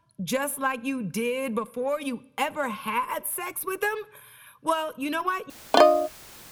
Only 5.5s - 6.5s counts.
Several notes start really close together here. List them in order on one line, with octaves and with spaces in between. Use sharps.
D4 F4 D#5